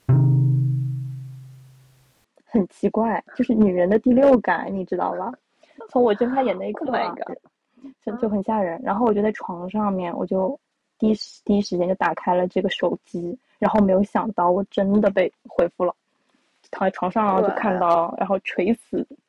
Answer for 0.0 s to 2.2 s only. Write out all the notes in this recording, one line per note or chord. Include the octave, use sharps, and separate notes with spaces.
C3 D#3